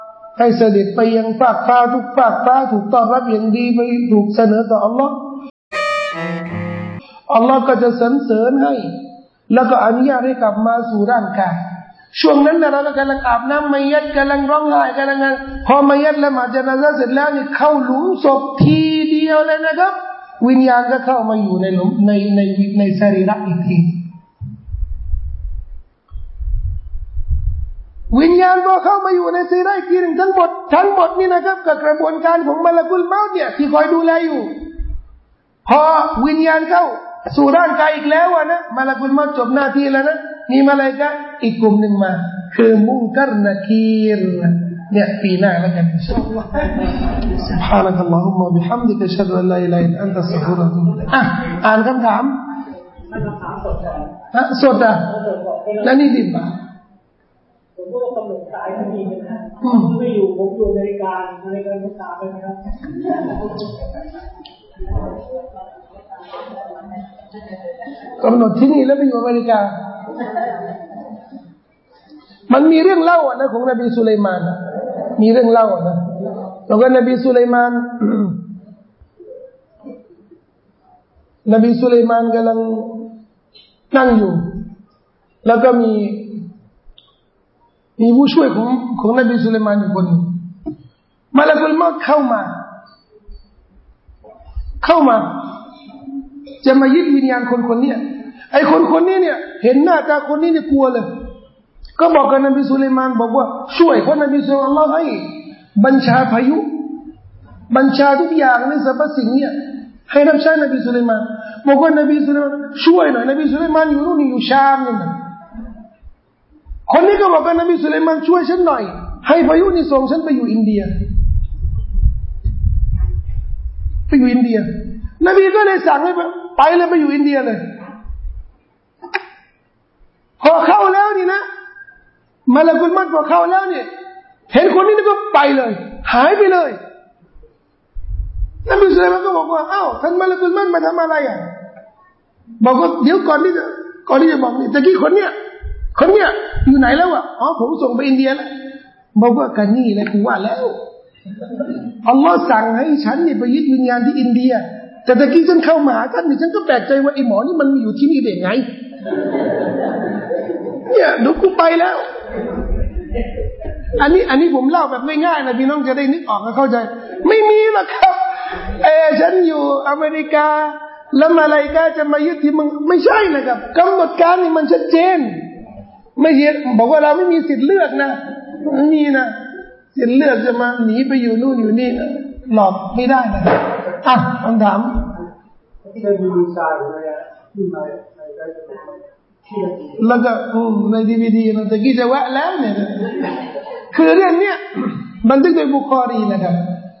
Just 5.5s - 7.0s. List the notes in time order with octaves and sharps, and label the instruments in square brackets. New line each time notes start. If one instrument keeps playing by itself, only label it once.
[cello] D5 D#5
E3 F3
G#2 F3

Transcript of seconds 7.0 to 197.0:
อัลลอฮ์ก็จะสรรเสริญให้แล้วก็อนุญาตให้กลับมาสู่ร่างกายช่วงนั้นนะเรากำลังอาบน้ำมายัดกำลังร้องไห้กำลังพอมายัดละหมาดจนาซาเสร็จแล้วนี่เข้าหลุมศพทีเดียวเลยนะครับวิญญาณก็เข้ามาอยู่ในในในในสรีระอีกทีวิญญาณพอเข้ามาอยู่ในซีได้กีหนึ่งทั้งหมดทั้งหมดนี่นะครับกับกระบวนการของมลกุลเมาเนี่ยที่คอยดูแลอยู่พอวิญญาณเข้าสู่ร่างกายอีกแล้วนะมลกุลเมาจบหน้าที่แล้วนะมีมาเลยกะอีกกลุ่มหนึ่งมาคือมุงกัรนาคีรเนี่ยปีหน้าแล้วกันสุภาพนัลลอฮุมบิฮัมดิกะชัดอัลลอฮิลาอินอันตัสซุรตุอะอ่านคำถามฮะสดอะแล้วนี่ดิบอะผมก็กำหนดสายทันทีนะครับไม่อยู่ผมอยู่ในการใการทดสอบนะครับกำหนดที่นี่แล้วไปอยู่อเมริกามันมีเรื่องเล่าอะนะของนบีสุลมานมีเรื่องเล่านะแล้วก็นบีสุลัยมานนบีสุลัยมานกำลังนั่งอยู่แล้วก็มีมีผู้ช่วยของของนบีสุลัยมานอีกคนมาล้วกุลมาเข้ามาเข้ามาจะมายึดวิญญาณคนคนนี้ไอ้คนคนนี้เนี่ย เห็นหน้าตาคนนี้เนี่ยกลัวเลยก็บอกกับนบีสุลัยมานบอกว่าช่วยเพราะนบีสุลัยมานให้บัญชาพายุบัญชาทุกอย่างในสรรพสิ่งเนี่ยให้รับใช้นบีสุลัยมานบอกว่านบีสุลัยมานช่วยหน่อยนบีสุลัยมานอยู่นู่นอยู่ชามนี่นะคนนี้ก็บอกกับนบีสุลัยมานช่วยฉันหน่อยให้พายุนี่ส่งฉันไปอยู่อินเดียไปอยู่อินเดียนบีก็เลยสั่งให้ไปเลยไปอยู่อินเดียเลยพอเข้าแล้วนี่นะมาลากุลมัดพอเขาแล้วเนี่ยเห็นคนนี้ก็ไปเลยหายไปเลยนบีสุลัยมันก็บอกว่าอ้าวท่านมาลากุลมันมาทำอะไรอะบอกว่าเดี๋ยวก่อนที่จะก่อนที่จะบอกนี่ตะกี้คนเนี้ยคนเนี้ยอยู่ไหนแล้วอะอ๋อผมส่งไปอินเดียแล้วบอกว่ากันนี่แหละกูว่าแล้วอัลลอฮ์สั่งให้ฉันเนี่ยไปยึดวิญญาณที่อินเดียแต่ตะกี้ฉันเข้ามาท่านนี่ฉันก็แปลกใจว่าไอ้หมอนี่มันอยู่ที่นี่ได้ไงเนี่ยเดูกูไปแล้วอันนี้อันนี้ผมเล่าแบบง่ายๆนะพี่น้องจะได้นึกออกและเข้าใจไม่มีหรอกครับเออฉันอยู่อเมริกาแล้วมาอะไรกาจะมายึดที่มึงไม่ใช่นะครับกำหนดการนี่มันชัดเจนไม่เห็นบอกว่าเราไม่มีสิทธิ์เลือกนะไม่มีนะสิทธิ์เลือกจะมาหนีไปอยู่นู่นอยู่นี่หลอกไม่ได้นะอะคำถามที่เคยมีดีไซน์อะไรที่มาแล้วก็ในดีวีดีมันะตะกี้จะแวะแล้วเนี่ยคือเรื่องเนี้ยบันทึกโดยบุคอรีนะครับ